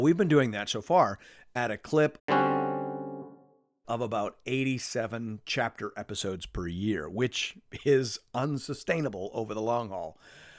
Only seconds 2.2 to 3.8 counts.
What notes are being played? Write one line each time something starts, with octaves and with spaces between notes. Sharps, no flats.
D3 G3 C4 C#4 F#4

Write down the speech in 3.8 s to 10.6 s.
of about 87 chapter episodes per year, which is unsustainable over the long haul.